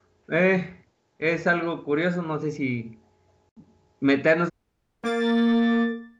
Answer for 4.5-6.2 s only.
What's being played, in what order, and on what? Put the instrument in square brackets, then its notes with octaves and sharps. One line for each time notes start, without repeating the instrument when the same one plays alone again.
[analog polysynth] A#3 D6 A6 [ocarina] A#4